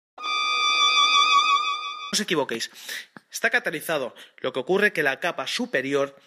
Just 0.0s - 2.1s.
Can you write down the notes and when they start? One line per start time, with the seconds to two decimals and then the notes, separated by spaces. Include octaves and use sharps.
0.21 D6 D#6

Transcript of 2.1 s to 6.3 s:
os equivoquéis. Está catalizado. Lo que ocurre es que la capa superior